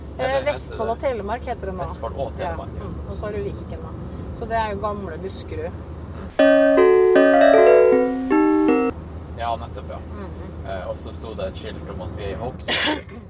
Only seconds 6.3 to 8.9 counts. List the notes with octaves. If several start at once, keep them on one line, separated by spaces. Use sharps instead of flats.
C#4 C#5 D#5
F#4 A4
C#4 C#5 D#5
F5
D5 E5
F#4 A4
B4
C4
D#4 G4
C4 A#4